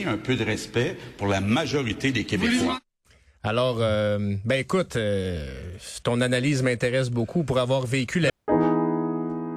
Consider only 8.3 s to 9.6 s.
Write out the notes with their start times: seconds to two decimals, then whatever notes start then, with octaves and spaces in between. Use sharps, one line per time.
8.48 E3 B3 D#4 G#4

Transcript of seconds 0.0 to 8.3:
un peu de respect pour la majorité des Québécois. Alors, euh, ben écoute, euh, ton analyse m'intéresse beaucoup pour avoir vécu la